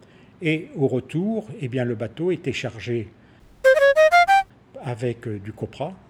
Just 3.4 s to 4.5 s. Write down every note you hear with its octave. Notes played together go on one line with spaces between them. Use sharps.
C5
D#5
C#5
D#5
F5
G5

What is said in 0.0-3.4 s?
Et au retour, eh bien, le bateau était chargé